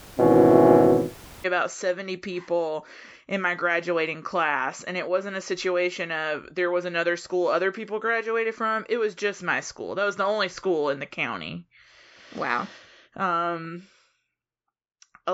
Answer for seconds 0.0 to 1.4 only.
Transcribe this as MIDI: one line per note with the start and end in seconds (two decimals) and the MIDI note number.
0.19 1.03 32
0.19 1.03 47
0.19 1.03 52
0.19 1.03 61
0.19 1.03 64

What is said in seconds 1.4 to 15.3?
about 70 people in my graduating class, and it wasn't a situation of there was another school other people graduated from. It was just my school. That was the only school in the county. Wow. Um, a